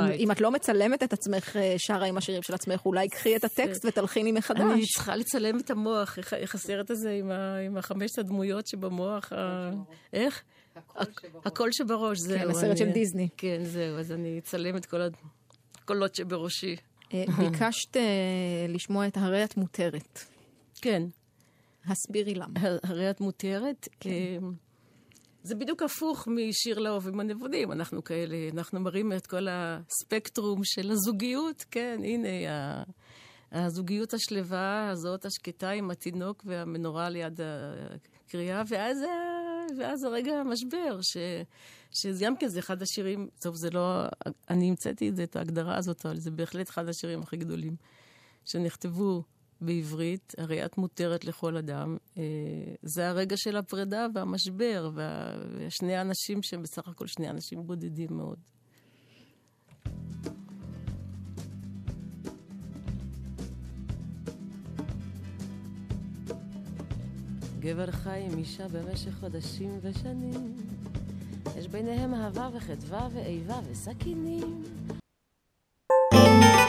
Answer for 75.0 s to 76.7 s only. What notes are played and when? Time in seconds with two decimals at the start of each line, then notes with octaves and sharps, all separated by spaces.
75.90 C5 A5
76.12 G2 A#2 A3 B3 C4 D5
76.26 A4
76.41 A4 A#4 G5
76.54 G4 B4